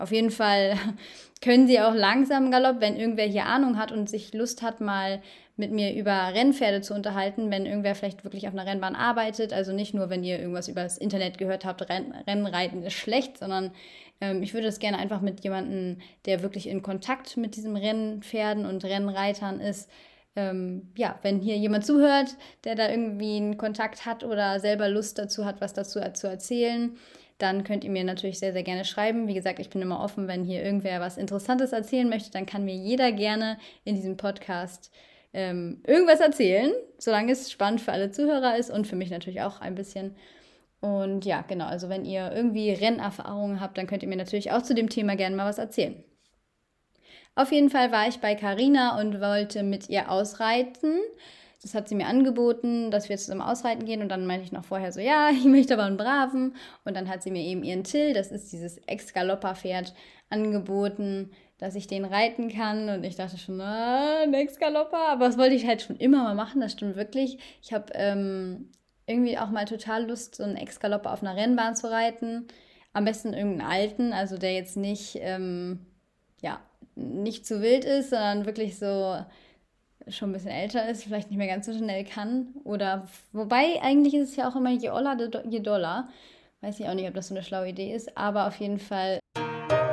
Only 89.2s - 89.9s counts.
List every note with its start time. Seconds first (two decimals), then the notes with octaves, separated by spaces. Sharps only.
89.36 D#3 A#3
89.70 C3 D#5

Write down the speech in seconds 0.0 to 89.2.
Auf jeden Fall können sie auch langsam Galopp, wenn irgendwer hier Ahnung hat und sich Lust hat, mal mit mir über Rennpferde zu unterhalten, wenn irgendwer vielleicht wirklich auf einer Rennbahn arbeitet. Also nicht nur, wenn ihr irgendwas über das Internet gehört habt, Renn Rennreiten ist schlecht, sondern ähm, ich würde das gerne einfach mit jemandem, der wirklich in Kontakt mit diesem Rennpferden und Rennreitern ist, ähm, ja, wenn hier jemand zuhört, der da irgendwie einen Kontakt hat oder selber Lust dazu hat, was dazu zu erzählen, dann könnt ihr mir natürlich sehr, sehr gerne schreiben. Wie gesagt, ich bin immer offen, wenn hier irgendwer was Interessantes erzählen möchte, dann kann mir jeder gerne in diesem Podcast ähm, irgendwas erzählen, solange es spannend für alle Zuhörer ist und für mich natürlich auch ein bisschen. Und ja, genau, also wenn ihr irgendwie Rennerfahrungen habt, dann könnt ihr mir natürlich auch zu dem Thema gerne mal was erzählen. Auf jeden Fall war ich bei Carina und wollte mit ihr ausreiten. Das hat sie mir angeboten, dass wir zusammen ausreiten gehen. Und dann meinte ich noch vorher so, ja, ich möchte aber einen Braven. Und dann hat sie mir eben ihren Till, das ist dieses Ex-Galopper-Pferd, angeboten, dass ich den reiten kann. Und ich dachte schon, ah, ein Ex-Galopper. Aber das wollte ich halt schon immer mal machen, das stimmt wirklich. Ich habe ähm, irgendwie auch mal total Lust, so einen Ex-Galopper auf einer Rennbahn zu reiten. Am besten irgendeinen alten, also der jetzt nicht... Ähm, ja, nicht zu wild ist, sondern wirklich so schon ein bisschen älter ist, vielleicht nicht mehr ganz so schnell kann. Oder wobei eigentlich ist es ja auch immer je Oller, je Dollar. Weiß ich auch nicht, ob das so eine schlaue Idee ist, aber auf jeden Fall